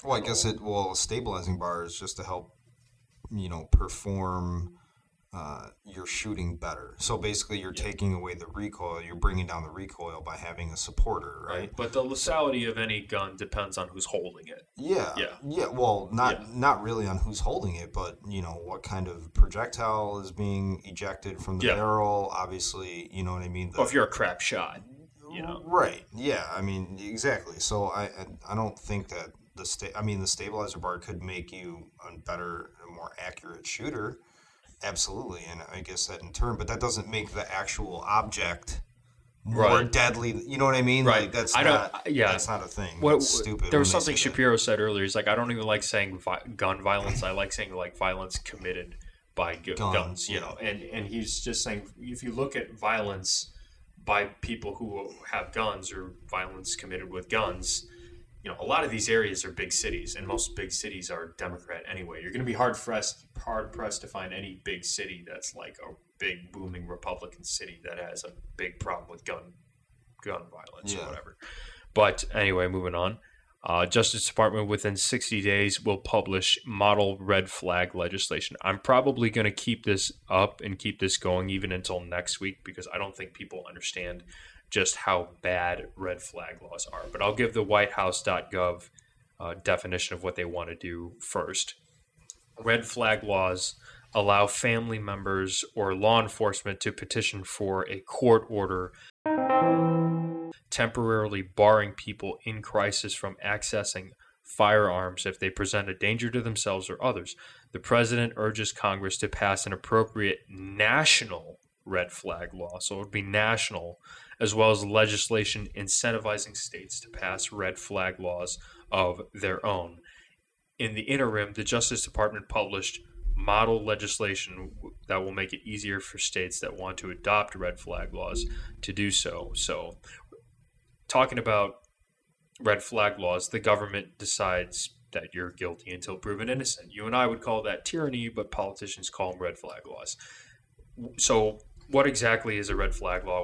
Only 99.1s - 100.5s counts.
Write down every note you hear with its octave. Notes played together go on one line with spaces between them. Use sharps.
D#4
C4
C4
E3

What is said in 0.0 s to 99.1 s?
well i guess all. it well a stabilizing bar is just to help you know perform uh, you're shooting better so basically you're taking away the recoil you're bringing down the recoil by having a supporter right Right. But the lethality of any gun depends on who's holding it. Yeah. Yeah. Yeah. Well, not Yeah. not really on who's holding it, but you know what kind of projectile is being ejected from the Yeah. barrel. Obviously, you know what I mean. The- Well, if you're a crap shot, you know. right. Yeah. I mean, exactly. So I I, I don't think that the sta- I mean the stabilizer bar could make you a better, a more accurate shooter. Absolutely, and I guess that in turn, but that doesn't make the actual object more Right. deadly. You know what I mean? Right. Like that's I don't- not. Uh, yeah. That's not a thing. What, That's stupid. There was something say that. Shapiro said earlier. He's like, I don't even like saying vi- gun violence. I like saying like violence committed by gu- Guns, guns. You know, and and he's just saying if you look at violence by people who have guns or violence committed with guns, you know, a lot of these areas are big cities, and most big cities are Democrat anyway. You're going to be hard pressed hard pressed to find any big city that's like a big booming Republican city that has a big problem with gun gun violence Yeah. or whatever. But anyway, moving on. Uh, Justice Department within 60 days will publish model red flag legislation. I'm probably going to keep this up and keep this going even until next week because I don't think people understand just how bad red flag laws are. But I'll give the WhiteHouse.gov uh, definition of what they want to do first. Red flag laws allow family members or law enforcement to petition for a court order